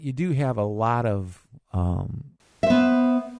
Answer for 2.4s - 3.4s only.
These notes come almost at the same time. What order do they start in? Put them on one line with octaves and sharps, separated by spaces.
E5 C5 B3